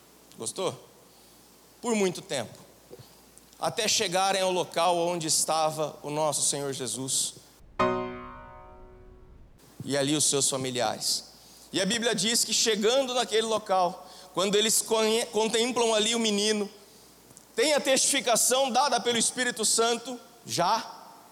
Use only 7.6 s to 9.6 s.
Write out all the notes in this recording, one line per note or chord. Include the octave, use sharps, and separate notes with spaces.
B2 F#3 D#5 C6 D#6